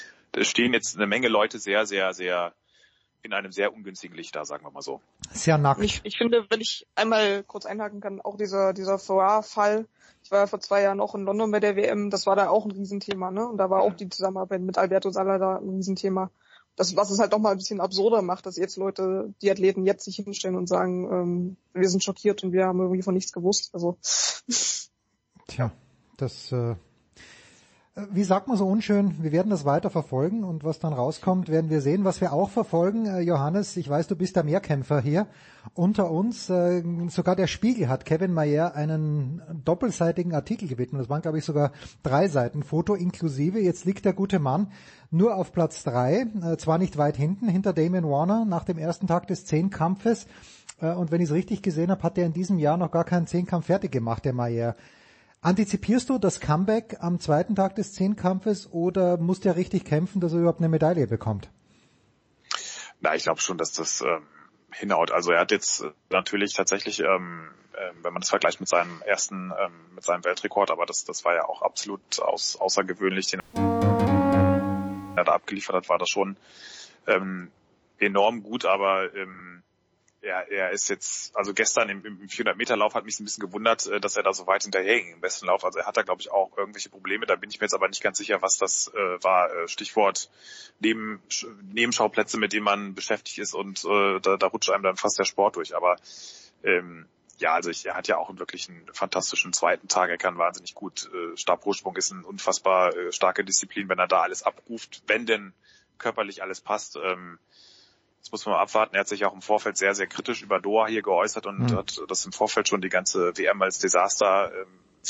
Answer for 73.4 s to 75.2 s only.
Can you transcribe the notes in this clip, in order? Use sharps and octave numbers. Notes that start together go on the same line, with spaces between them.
G2 A#3
G#2
G#2
G2 C#4
G2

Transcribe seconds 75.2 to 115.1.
er da abgeliefert hat, war das schon ähm, enorm gut, aber ähm, er, er ist jetzt, also gestern im, im 400-Meter-Lauf hat mich ein bisschen gewundert, äh, dass er da so weit hinterher ging im besten Lauf. Also er hat da, glaube ich, auch irgendwelche Probleme. Da bin ich mir jetzt aber nicht ganz sicher, was das äh, war. Äh, Stichwort Neben, Nebenschauplätze, mit denen man beschäftigt ist und äh, da, da rutscht einem dann fast der Sport durch. Aber ähm, ja, also ich, er hat ja auch einen wirklich einen fantastischen zweiten Tag. Er kann wahnsinnig gut. Äh, Stabhochsprung ist eine unfassbar äh, starke Disziplin, wenn er da alles abruft, wenn denn körperlich alles passt. Ähm, das muss man mal abwarten. Er hat sich auch im Vorfeld sehr, sehr kritisch über Doha hier geäußert und mhm. hat das im Vorfeld schon die ganze WM als Desaster ähm,